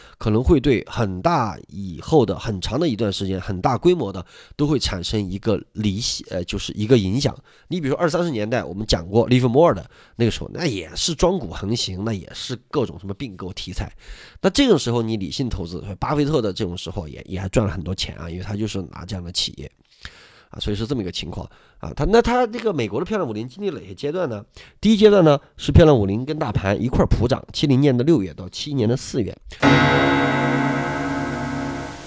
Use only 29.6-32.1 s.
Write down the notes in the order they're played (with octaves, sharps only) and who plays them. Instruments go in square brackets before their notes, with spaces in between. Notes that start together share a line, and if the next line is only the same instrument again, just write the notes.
[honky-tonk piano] G1 C#2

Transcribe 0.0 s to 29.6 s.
可能会对很大以后的很长的一段时间、很大规模的都会产生一个理，呃，就是一个影响。你比如说二三十年代，我们讲过 l i v e m o r e 的那个时候，那也是庄股横行，那也是各种什么并购题材。那这种时候你理性投资，巴菲特的这种时候也也还赚了很多钱啊，因为他就是拿这样的企业。所以是这么一个情况啊，它那它这个美国的漂亮五零经历哪些阶段呢？第一阶段呢是漂亮五零跟大盘一块普涨，七零年的六月到七一年的四月。